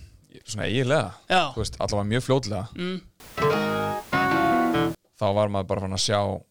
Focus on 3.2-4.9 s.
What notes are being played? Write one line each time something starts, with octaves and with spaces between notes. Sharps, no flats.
D#1 B1 D3 G3 E5
G#1 G#2 D#4 F#4 G#4 A#4
G1 C#2 F#3 B3 C#4 D#4 F#4
F3 E4 D5 D#5 F5
B3
D#2 B2 D3 E3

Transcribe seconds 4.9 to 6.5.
þá var maður bara fann að sjá